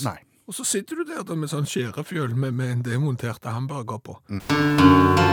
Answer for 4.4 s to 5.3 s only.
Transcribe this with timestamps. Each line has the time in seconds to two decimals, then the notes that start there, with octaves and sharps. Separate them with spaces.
4.49 D3
4.78 F#2
5.17 F3